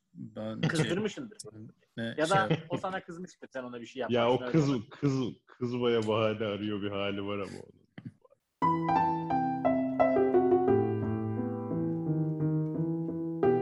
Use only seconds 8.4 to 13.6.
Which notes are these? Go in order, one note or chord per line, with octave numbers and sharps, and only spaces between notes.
E3 B5
G5
E3 A5
C3 G5
C3 E5
C4 E5
G4
C3 F#4
F#4
A2 G4
A2
B3
E3
D#3
D#3
E3
E3
B2 G4